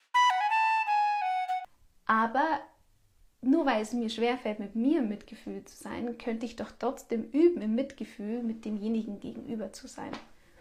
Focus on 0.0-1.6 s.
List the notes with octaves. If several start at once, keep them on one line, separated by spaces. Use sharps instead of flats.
B5
F#5
G#5
A5
G#5
F#5
F#5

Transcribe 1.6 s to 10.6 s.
Aber nur weil es mir schwerfällt, mit mir im Mitgefühl zu sein, könnte ich doch trotzdem üben, im Mitgefühl mit demjenigen gegenüber zu sein.